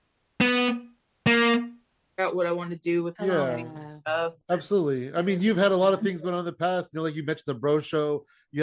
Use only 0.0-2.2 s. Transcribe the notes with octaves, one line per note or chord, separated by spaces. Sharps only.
B3
A#3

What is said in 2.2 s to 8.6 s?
out what I want to do with my Yeah. stuff. Absolutely. I mean, you've had a lot of things going on in the past. You know, like you mentioned the Bro Show, you